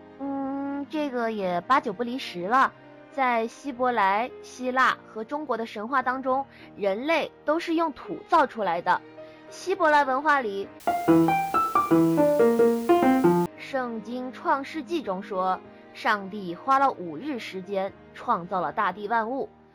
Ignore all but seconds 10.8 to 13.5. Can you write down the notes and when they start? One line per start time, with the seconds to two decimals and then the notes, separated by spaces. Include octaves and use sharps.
10.87 F5
11.08 E3
11.28 G5
11.54 E6
11.75 D6
11.91 E3
12.17 D4
12.39 A#3
12.59 A#3
12.89 F4
13.02 C4
13.24 F3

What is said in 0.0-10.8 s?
嗯，这个也八九不离十了。在希伯来、希腊和中国的神话当中，人类都是用土造出来的。希伯来文化里。